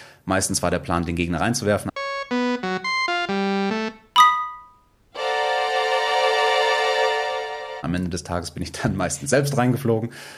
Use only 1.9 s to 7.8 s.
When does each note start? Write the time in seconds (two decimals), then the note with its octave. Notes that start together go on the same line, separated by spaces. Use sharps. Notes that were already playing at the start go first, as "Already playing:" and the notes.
1.96 C#5
2.31 B3
2.63 F#3
2.84 C6
3.08 F4
3.29 G3
3.71 A3
4.16 B5 D#6 B6
5.17 A4 C5 D5 F5 F#5 A#5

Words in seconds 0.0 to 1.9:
Meistens war der Plan, den Gegner reinzuwerfen.